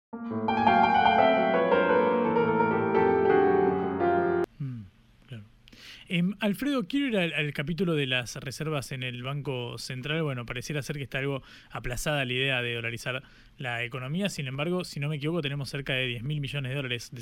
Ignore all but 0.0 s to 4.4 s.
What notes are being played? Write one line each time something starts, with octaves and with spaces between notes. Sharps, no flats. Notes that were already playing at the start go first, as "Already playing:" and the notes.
A#3
A2
A#3 G5
G#5
F#3 F5 G5
F#3 G5
F#5
A3 F5 G5
C4 E5 F#5
F#3
F3 B4 C#5
G2 A#4 C5
A#3 A4 B4
A#3
E3 A4
A#4
A2
A4
A2 A#4
G4 A4
A2
F2 G4 A4
A3
G4
D3 F#4 G#4
F#3
F#2
F#2
F3 F4 G4
F3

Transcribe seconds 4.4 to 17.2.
Mm. Em, Alfredo, quiero ir al, capítulo de las reservas en el Banco Central. Bueno, pareciera ser que está algo aplazada la idea de dolarizar la economía. Sin embargo, si no me equivoco, tenemos cerca de 10 mil millones de dólares de